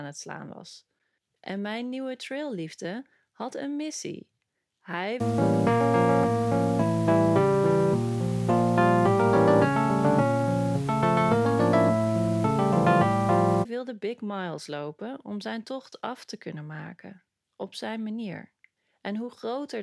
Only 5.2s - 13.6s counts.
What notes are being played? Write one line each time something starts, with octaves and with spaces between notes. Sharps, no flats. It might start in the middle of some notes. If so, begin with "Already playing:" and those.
Already playing: A2 A#3
E3 G3 C#4
A#2 A#3
C#4
F3 A#3
C#4
A2 A#3
F3 C#4
A2 E3 E4
E3 G3 E4
C#3 G3 G4
E3 G3
A#2
F3
A#2 F3 F4
F3 G3 F4
A2 G3 G4
A#3 A#4
E3 G3 C#4 C#5
D4 D5
C#3 C#4 C#5
A3 A4
G3
D3 D4
A#2 C#4
F3
C#3
A3 A4
F3 A3 A4
A3 A4
A2 A#3 A#4
C#4 C#5
F3 D4 D5
E4 E5
A2
F3
C#3 A3 A4
G3 G4
E3 F3 G3 F4
F3 F4
A2 G3 G4
F3 G3 F4